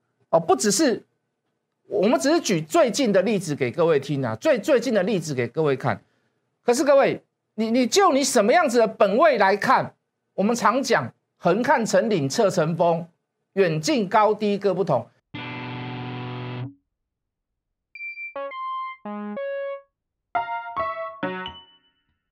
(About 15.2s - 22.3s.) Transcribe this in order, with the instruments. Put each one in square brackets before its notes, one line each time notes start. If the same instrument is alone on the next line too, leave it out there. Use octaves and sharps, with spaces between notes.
[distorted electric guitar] B2 D4
[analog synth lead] D7
C#4
C6
G#3
C#5
[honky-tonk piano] F5 A#5
E5 C#6
F#3
F#7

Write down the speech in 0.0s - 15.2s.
哦，不只是，我们只是举最近的例子给各位听啊，最最近的例子给各位看。可是各位，你你就你什么样子的本位来看？我们常讲横看成岭侧成峰，远近高低各不同。